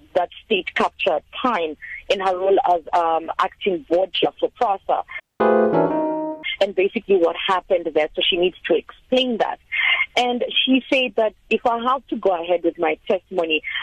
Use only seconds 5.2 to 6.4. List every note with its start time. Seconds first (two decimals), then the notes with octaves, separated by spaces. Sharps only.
5.40 A3 F4 G4 G#4 B4 C5
5.73 E3 C#4 D4 F#4 A#4 E5
5.90 D#4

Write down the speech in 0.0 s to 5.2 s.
that state capture time in her role as um, acting board chair for PRASA